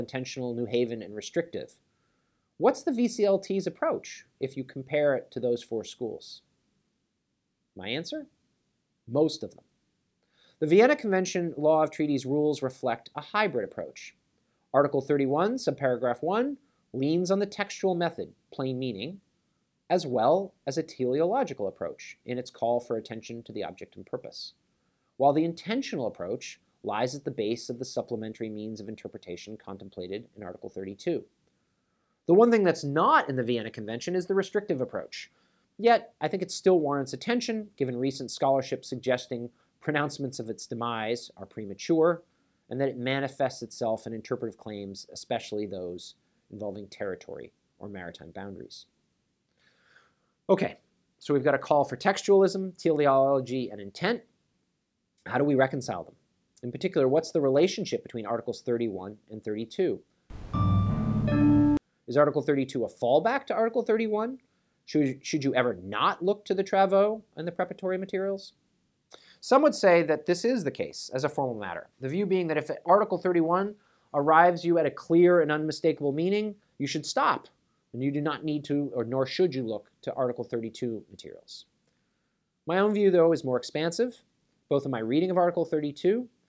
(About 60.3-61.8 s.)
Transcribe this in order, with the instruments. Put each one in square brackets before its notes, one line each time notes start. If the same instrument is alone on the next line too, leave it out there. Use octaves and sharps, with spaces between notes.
[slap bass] A#1 G2 [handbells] D6
[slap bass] A2 D3 G#3
[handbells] D4 D5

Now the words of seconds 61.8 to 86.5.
Is Article 32 a fallback to Article 31? Should, should you ever not look to the travaux and the preparatory materials? Some would say that this is the case as a formal matter. The view being that if Article 31 arrives you at a clear and unmistakable meaning, you should stop, and you do not need to, or nor should you look to Article 32 materials. My own view, though, is more expansive, both in my reading of Article 32,